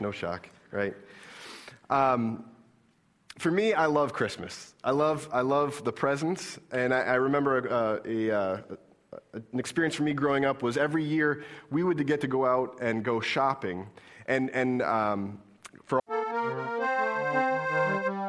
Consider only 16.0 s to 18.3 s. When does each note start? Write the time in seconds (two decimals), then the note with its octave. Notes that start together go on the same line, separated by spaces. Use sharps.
16.09 A#3 A4
16.26 A#3
16.33 A#4
16.44 C3
16.56 A#4
16.62 A#3
16.80 C4 C5
16.98 A3
17.15 D3
17.33 C4
17.51 D#3
17.68 D#3
17.86 G3
18.05 G3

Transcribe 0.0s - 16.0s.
No shock, right? Um, for me, I love Christmas. I love, I love the presents. And I, I remember uh, a, uh, an experience for me growing up was every year we would get to go out and go shopping and, and um, for